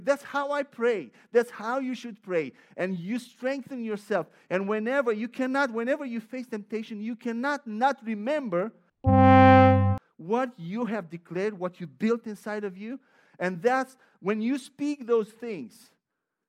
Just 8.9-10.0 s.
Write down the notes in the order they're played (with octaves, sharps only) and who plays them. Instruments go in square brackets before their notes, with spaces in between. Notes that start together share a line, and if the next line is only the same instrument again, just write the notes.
[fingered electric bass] G2 G3 [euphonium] C4